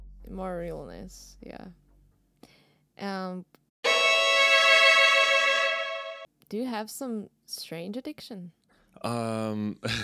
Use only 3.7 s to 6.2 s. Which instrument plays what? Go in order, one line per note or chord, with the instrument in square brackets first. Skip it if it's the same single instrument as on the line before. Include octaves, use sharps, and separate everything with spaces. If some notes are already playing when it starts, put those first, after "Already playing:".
[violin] C#5 E5